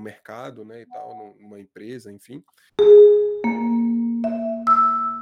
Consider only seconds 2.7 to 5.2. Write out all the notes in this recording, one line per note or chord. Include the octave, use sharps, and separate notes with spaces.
G#4
A#3
E5
E6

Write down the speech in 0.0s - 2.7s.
mercado, né, e tal, numa empresa, enfim.